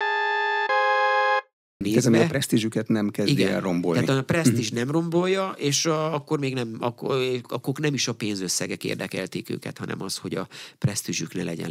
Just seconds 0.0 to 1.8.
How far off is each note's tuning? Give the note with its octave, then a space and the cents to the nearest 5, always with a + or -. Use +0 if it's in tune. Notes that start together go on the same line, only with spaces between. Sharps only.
G#4 -5 A5 +0
G#4 +15 C5 +0 G#5 +0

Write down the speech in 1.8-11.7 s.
nézve. Tehát a presztízsüket nem kezdi Igen, el rombolni. Tehát a presztízs nem rombolja, és a, akkor még nem, akkor, akkor nem is a pénzösszegek érdekelték őket, hanem az, hogy a presztízsük ne legyen